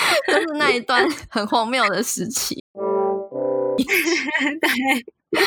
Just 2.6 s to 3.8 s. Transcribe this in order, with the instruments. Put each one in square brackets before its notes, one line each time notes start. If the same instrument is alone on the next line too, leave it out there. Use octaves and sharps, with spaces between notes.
[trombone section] A2 G3
C3 D4 B4